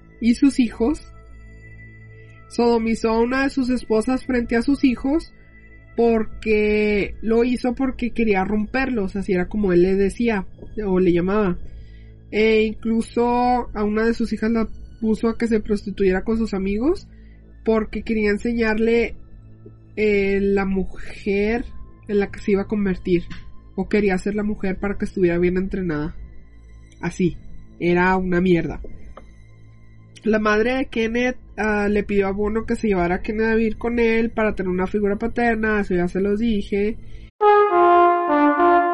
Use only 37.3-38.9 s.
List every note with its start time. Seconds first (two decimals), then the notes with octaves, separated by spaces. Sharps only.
37.42 G#4
37.71 F4
38.29 D4
38.58 F4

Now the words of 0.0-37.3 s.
y sus hijos. Sodomizó a una de sus esposas frente a sus hijos porque lo hizo porque quería romperlos, así era como él le decía o le llamaba. E incluso a una de sus hijas la puso a que se prostituyera con sus amigos porque quería enseñarle eh, la mujer en la que se iba a convertir o quería ser la mujer para que estuviera bien entrenada. Así, era una mierda. La madre de Kenneth uh, le pidió a Bono que se llevara a Kenneth a vivir con él para tener una figura paterna, eso ya se los dije.